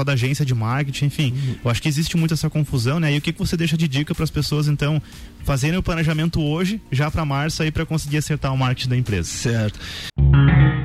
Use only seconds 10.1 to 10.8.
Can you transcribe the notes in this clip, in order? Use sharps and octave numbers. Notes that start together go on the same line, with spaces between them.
C#2
C#3
C2 E3
D#3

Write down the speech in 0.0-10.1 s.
da agência de marketing, enfim. Eu acho que existe muito essa confusão, né? E o que, que você deixa de dica para as pessoas então fazerem o planejamento hoje, já para março aí para conseguir acertar o marketing da empresa? Certo.